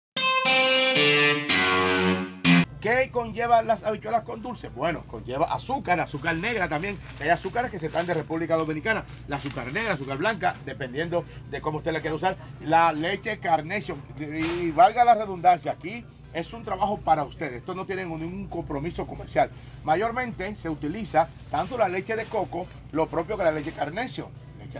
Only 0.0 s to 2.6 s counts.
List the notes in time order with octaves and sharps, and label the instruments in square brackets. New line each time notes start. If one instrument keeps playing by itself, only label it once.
[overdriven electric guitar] C5
C4
D3
F#2
F2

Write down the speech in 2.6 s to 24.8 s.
¿qué conlleva las habichuelas con dulce? Bueno, conlleva azúcar, azúcar negra también. Hay azúcares que se traen de República Dominicana. La azúcar negra, azúcar blanca, dependiendo de cómo usted la quiera usar. La leche Carnation, y valga la redundancia, aquí es un trabajo para ustedes. Esto no tiene ningún compromiso comercial. Mayormente se utiliza tanto la leche de coco, lo propio que la leche Carnation leche